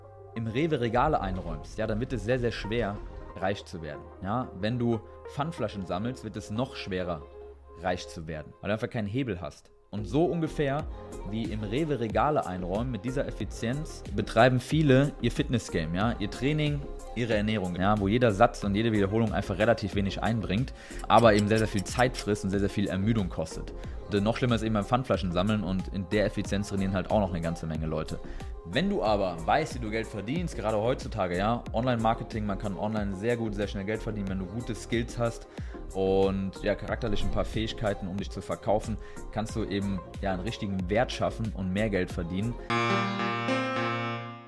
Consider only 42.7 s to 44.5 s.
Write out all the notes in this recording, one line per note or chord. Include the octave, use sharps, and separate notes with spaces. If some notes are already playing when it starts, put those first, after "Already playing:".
Already playing: A#2
G3
A#2
C4
A#2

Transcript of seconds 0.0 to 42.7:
im Rewe Regale einräumst, ja, dann wird es sehr, sehr schwer, reich zu werden. Ja? Wenn du Pfandflaschen sammelst, wird es noch schwerer, reich zu werden, weil du einfach keinen Hebel hast. Und so ungefähr wie im Rewe Regale einräumen, mit dieser Effizienz betreiben viele ihr Fitnessgame, ja, ihr Training, ihre Ernährung, ja, wo jeder Satz und jede Wiederholung einfach relativ wenig einbringt, aber eben sehr, sehr viel Zeit frisst und sehr, sehr viel Ermüdung kostet. Und noch schlimmer ist eben beim Pfandflaschen sammeln und in der Effizienz trainieren halt auch noch eine ganze Menge Leute. Wenn du aber weißt, wie du Geld verdienst, gerade heutzutage, ja, Online-Marketing, man kann online sehr gut, sehr schnell Geld verdienen, wenn du gute Skills hast und ja, charakterlich ein paar Fähigkeiten, um dich zu verkaufen, kannst du eben ja einen richtigen Wert schaffen und mehr Geld verdienen,